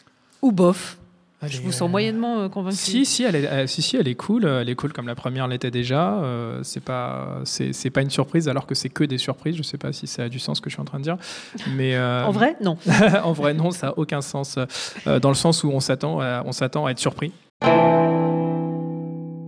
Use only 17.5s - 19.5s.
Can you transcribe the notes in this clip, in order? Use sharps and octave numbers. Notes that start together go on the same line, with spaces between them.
E3 C4 D4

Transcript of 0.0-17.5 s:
Ou bof? Je vous sens euh, moyennement euh, convaincu. Si, si, elle est, euh, si, si, elle est cool. Elle est cool comme la première l'était déjà. euh, c'est pas, c'est, c'est pas une surprise alors que c'est que des surprises. Je sais pas si ça a du sens ce que je suis en train de dire, mais euh, En vrai, non. en vrai, non, ça a aucun sens. dans le sens où on s'attend, on s'attend à être surpris.